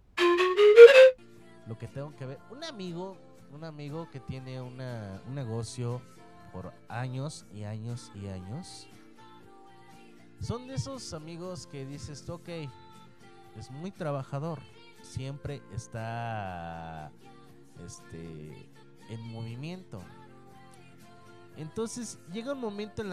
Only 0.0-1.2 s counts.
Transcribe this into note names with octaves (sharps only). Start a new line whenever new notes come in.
F4
F#4
G#4
A#4
C#5
C5